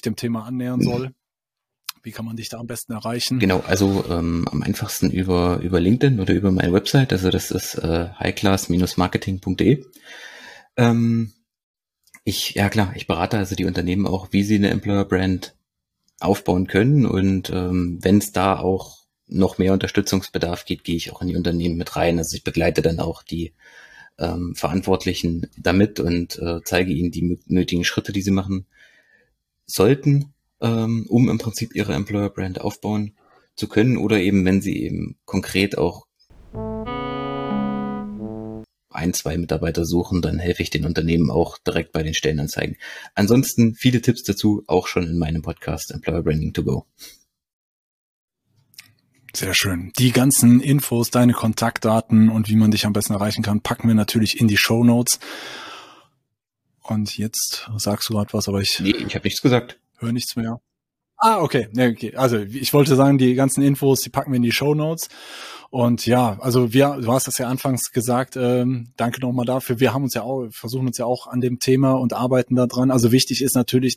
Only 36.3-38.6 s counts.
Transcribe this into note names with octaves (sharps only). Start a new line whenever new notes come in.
A1 A3
C#3 B3
G#3
A2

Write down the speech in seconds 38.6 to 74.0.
ein, zwei Mitarbeiter suchen, dann helfe ich den Unternehmen auch direkt bei den Stellenanzeigen. Ansonsten viele Tipps dazu auch schon in meinem Podcast Employer Branding to Go. Sehr schön. Die ganzen Infos, deine Kontaktdaten und wie man dich am besten erreichen kann, packen wir natürlich in die Show Notes. Und jetzt sagst du gerade was, aber ich. Nee, ich habe nichts gesagt. Hör nichts mehr. Ah, okay. Ja, okay. Also ich wollte sagen, die ganzen Infos, die packen wir in die Show Notes. Und ja, also wir, du hast das ja anfangs gesagt, ähm, danke nochmal dafür. Wir haben uns ja auch, versuchen uns ja auch an dem Thema und arbeiten da dran. Also wichtig ist natürlich,